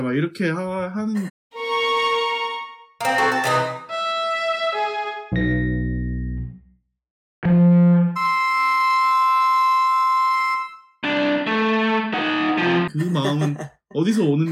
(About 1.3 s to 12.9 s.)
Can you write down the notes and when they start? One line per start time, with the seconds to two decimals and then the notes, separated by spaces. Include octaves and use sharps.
1.55 A#4 A#5 C#6
3.01 A#3 C4
3.18 C4 F#4 A4
3.32 A5
3.44 C3 E3 D#4
3.90 E5
4.75 G#4
5.32 B1 A#6
7.45 F3
8.16 C6 E6
11.04 C2 D4
11.47 A3
12.13 D#4 F#5
12.58 C3 F3